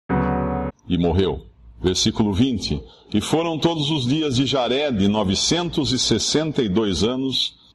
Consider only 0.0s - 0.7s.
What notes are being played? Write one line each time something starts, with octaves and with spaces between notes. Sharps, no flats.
D2 C#3 F#3 B3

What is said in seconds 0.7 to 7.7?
e morreu. Versículo 20. E foram todos os dias de Jared, 962 anos,